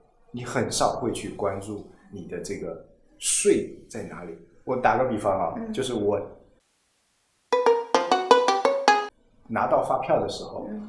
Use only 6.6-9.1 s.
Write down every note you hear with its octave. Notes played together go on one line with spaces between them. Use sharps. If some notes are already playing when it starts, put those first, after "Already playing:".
B4
A#4
F3
F#4
B4
G4
C#5
G#4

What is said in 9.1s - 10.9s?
拿到发票的时候，